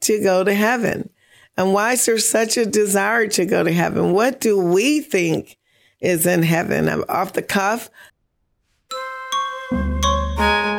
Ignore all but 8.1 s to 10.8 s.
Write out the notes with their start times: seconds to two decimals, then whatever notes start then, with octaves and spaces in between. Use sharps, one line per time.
8.91 C5 E6
9.32 C#6
9.72 D2 G3 B3
10.03 C#5 C6 C#6
10.37 G#3 G#5 A#5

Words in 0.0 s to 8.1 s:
to go to heaven. And why is there such a desire to go to heaven? What do we think is in heaven? I'm off the cuff.